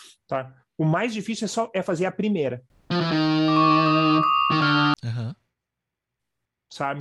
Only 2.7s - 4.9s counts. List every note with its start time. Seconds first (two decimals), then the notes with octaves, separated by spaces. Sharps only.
2.91 F3
3.01 E3
3.11 D#3
3.48 D6
3.56 C#6
3.64 D6
3.86 D#6
4.23 D#6
4.51 D#3
4.61 D3 F6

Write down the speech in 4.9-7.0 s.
Uhum. Sabe?